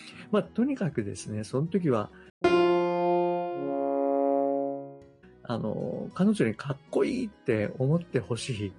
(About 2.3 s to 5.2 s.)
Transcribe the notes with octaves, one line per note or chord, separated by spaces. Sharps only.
F3 F4
C#3